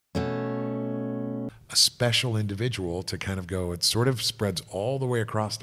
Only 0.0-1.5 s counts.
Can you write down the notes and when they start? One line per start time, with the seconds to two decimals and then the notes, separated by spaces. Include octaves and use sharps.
0.15 B2 A3 C#4